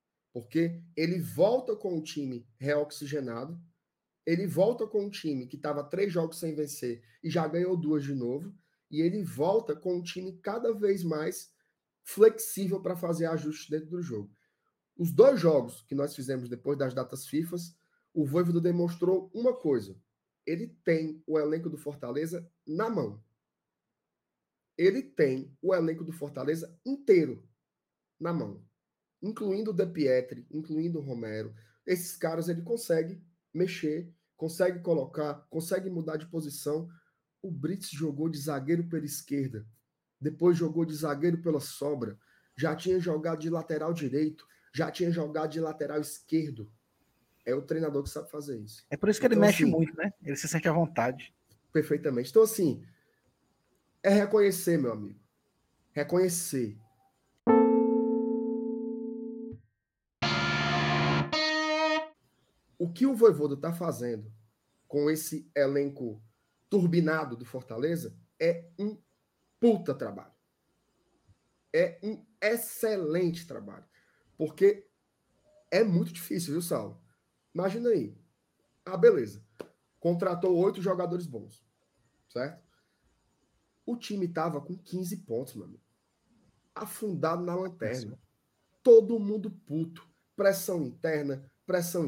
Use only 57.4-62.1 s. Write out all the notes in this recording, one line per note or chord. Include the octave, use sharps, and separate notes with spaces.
A#3 C4 A4
D2 F4
D#4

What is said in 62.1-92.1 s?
o que o Voivoda está fazendo com esse elenco turbinado do Fortaleza é um puta trabalho. É um excelente trabalho. Porque é muito difícil, viu, Saulo? Imagina aí. Ah, beleza. Contratou oito jogadores bons. Certo? O time tava com 15 pontos, amigo. Afundado na lanterna. Todo mundo puto. Pressão interna, pressão